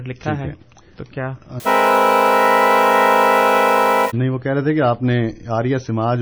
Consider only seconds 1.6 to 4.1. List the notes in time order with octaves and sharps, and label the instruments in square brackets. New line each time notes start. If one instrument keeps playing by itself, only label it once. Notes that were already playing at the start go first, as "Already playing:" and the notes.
[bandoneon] G#3 C4 A#4 B4 E5